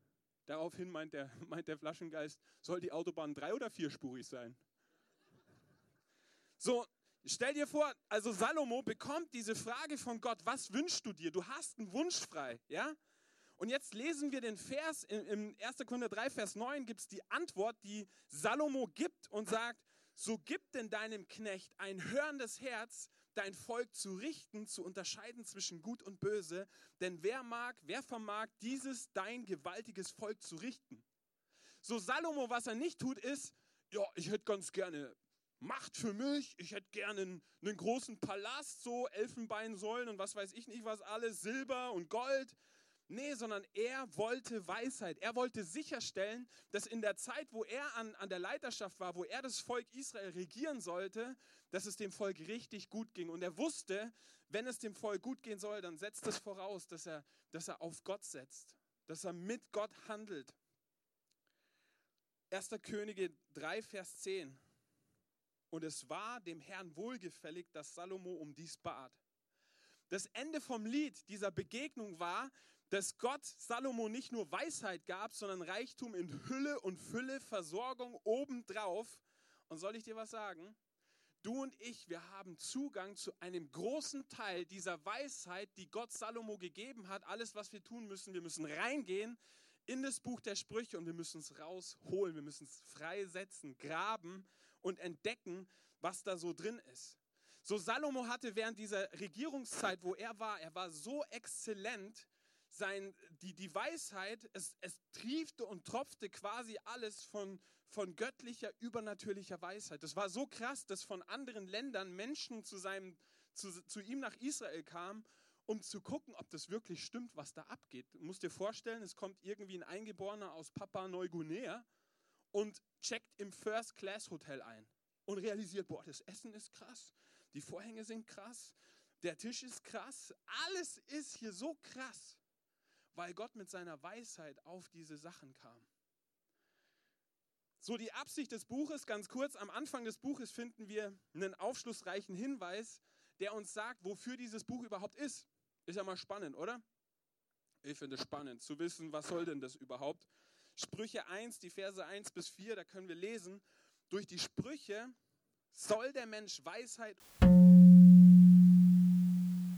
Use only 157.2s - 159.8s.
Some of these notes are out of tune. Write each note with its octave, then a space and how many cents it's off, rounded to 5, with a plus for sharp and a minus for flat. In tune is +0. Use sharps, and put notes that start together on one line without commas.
F3 +45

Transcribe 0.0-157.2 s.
Daraufhin meint der, meint der Flaschengeist, soll die Autobahn drei- oder vierspurig sein? So, Stell dir vor, also Salomo bekommt diese Frage von Gott, was wünschst du dir? Du hast einen Wunsch frei, ja? Und jetzt lesen wir den Vers, im 1. Korinther 3, Vers 9 gibt es die Antwort, die Salomo gibt und sagt, so gib denn deinem Knecht ein hörendes Herz, dein Volk zu richten, zu unterscheiden zwischen Gut und Böse, denn wer mag, wer vermag dieses dein gewaltiges Volk zu richten? So Salomo, was er nicht tut, ist, ja, ich hätte ganz gerne Macht für mich, ich hätte gerne einen, einen großen Palast, so Elfenbeinsäulen und was weiß ich nicht was alles, Silber und Gold. Nee, sondern er wollte Weisheit. Er wollte sicherstellen, dass in der Zeit, wo er an, an der Leiterschaft war, wo er das Volk Israel regieren sollte, dass es dem Volk richtig gut ging. Und er wusste, wenn es dem Volk gut gehen soll, dann setzt es voraus, dass er, dass er auf Gott setzt, dass er mit Gott handelt. 1. Könige 3, Vers 10. Und es war dem Herrn wohlgefällig, dass Salomo um dies bat. Das Ende vom Lied dieser Begegnung war, dass Gott Salomo nicht nur Weisheit gab, sondern Reichtum in Hülle und Fülle, Versorgung obendrauf. Und soll ich dir was sagen? Du und ich, wir haben Zugang zu einem großen Teil dieser Weisheit, die Gott Salomo gegeben hat. Alles, was wir tun müssen, wir müssen reingehen in das Buch der Sprüche und wir müssen es rausholen, wir müssen es freisetzen, graben und entdecken, was da so drin ist. So Salomo hatte während dieser Regierungszeit, wo er war, er war so exzellent, sein, die, die Weisheit, es, es triefte und tropfte quasi alles von, von göttlicher, übernatürlicher Weisheit. Das war so krass, dass von anderen Ländern Menschen zu seinem, zu, zu ihm nach Israel kam, um zu gucken, ob das wirklich stimmt, was da abgeht. Du musst dir vorstellen, es kommt irgendwie ein Eingeborener aus Papua Neuguinea und checkt im First-Class-Hotel ein und realisiert, boah, das Essen ist krass, die Vorhänge sind krass, der Tisch ist krass, alles ist hier so krass, weil Gott mit seiner Weisheit auf diese Sachen kam. So die Absicht des Buches, ganz kurz, am Anfang des Buches finden wir einen aufschlussreichen Hinweis, der uns sagt, wofür dieses Buch überhaupt ist. Ist ja mal spannend, oder? Ich finde es spannend zu wissen, was soll denn das überhaupt? Sprüche 1, die Verse 1 bis 4, da können wir lesen, durch die Sprüche soll der Mensch Weisheit